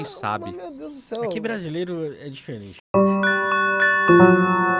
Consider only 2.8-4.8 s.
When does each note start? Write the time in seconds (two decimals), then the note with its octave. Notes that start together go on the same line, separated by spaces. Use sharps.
2.94 G3 C#6
3.23 F#6 A6
3.52 C#6
3.80 F#6 A6
4.08 F3 C#6
4.19 F#3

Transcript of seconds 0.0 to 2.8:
sabe. Mas, meu Deus do céu. Aqui brasileiro é diferente.